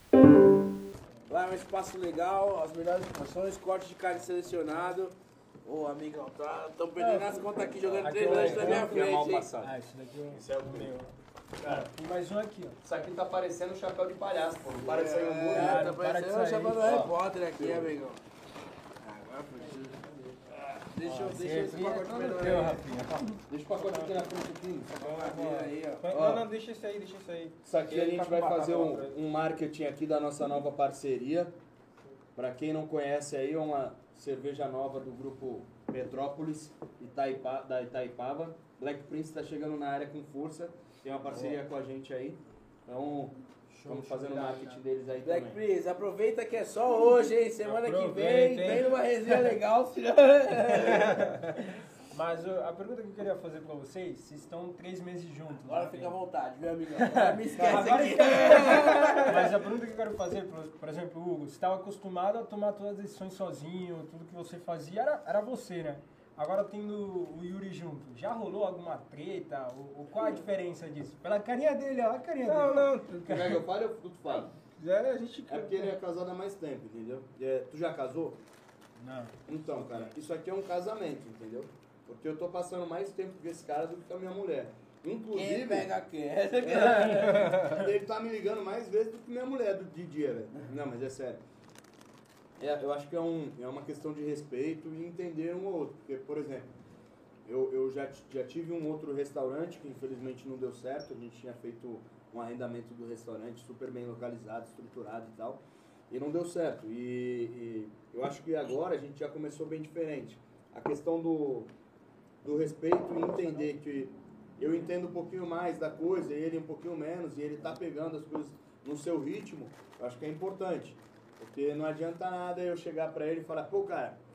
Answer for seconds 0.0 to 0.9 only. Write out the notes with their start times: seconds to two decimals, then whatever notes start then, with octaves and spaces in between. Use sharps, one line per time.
0.13 C4
0.23 D3
0.33 G3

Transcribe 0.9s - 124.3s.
Lá é um espaço legal, as melhores porções, corte de carne selecionado. Ô, amigão, tá, tão perdendo as contas aqui, jogando três é o- lanches na minha que é mal frente, hein? passado. Ah, esse daqui é o Esse é o meu. Cara, Tem mais um aqui, ó. isso aqui tá parecendo um chapéu de palhaço, pô. Não parece aí um É, muro. Cara, tá para de parecendo o sair. chapéu do. Harry Potter aqui, amigão. Agora foi. Deixa eu, deixa eu esse é pacote teu, aí. Rafinha. Deixa o pacote aqui na frente aqui. Aí, ó. Não, não, deixa esse aí, deixa esse aí. Isso aqui a gente tá vai fazer um, um marketing aqui da nossa nova parceria. Pra quem não conhece aí, é uma cerveja nova do grupo Metrópolis Itaipa, da Itaipava. Black Prince está chegando na área com força. Tem uma parceria com a gente aí. Então, estamos fazendo o marketing deles aí Black também. Prince, aproveita que é só hoje, hein? Semana que vem, Aproveita, hein? vem numa resenha legal. Mas a pergunta que eu queria fazer pra vocês, vocês estão três meses juntos. Agora né? fica à vontade, viu, amigão? Agora me esquece aqui. Mas a pergunta que eu quero fazer, por, por exemplo, Hugo, você estava acostumado a tomar todas as decisões sozinho, tudo que você fazia era, era você, né? Agora tendo o Yuri junto, já rolou alguma treta? Ou, ou qual a diferença disso? Pela carinha dele, ó, a carinha Não, dele. não. Quer que eu fale ou tu fala? É, a gente... É porque ele é casado há mais tempo, entendeu? É, tu já casou? Não. Então, cara, isso aqui é um casamento, entendeu? Porque eu tô passando mais tempo com esse cara do que com a minha mulher. Inclusive, Quem pega quem? Aqui. ele tá me ligando mais vezes do que minha mulher do de dia, velho. Não, mas é sério. É, eu acho que é, um, é uma questão de respeito e entender um ao outro. Porque, por exemplo, Eu, eu já, já tive um outro restaurante que infelizmente não deu certo. A gente tinha feito um arrendamento do restaurante super bem localizado, estruturado e tal. E não deu certo. E, e eu acho que agora a gente já começou bem diferente. A questão do, do respeito e entender que eu entendo um pouquinho mais da coisa, e ele um pouquinho menos, e ele tá pegando as coisas no seu ritmo, eu acho que é importante. Porque não adianta nada eu chegar pra ele e falar, pô, cara,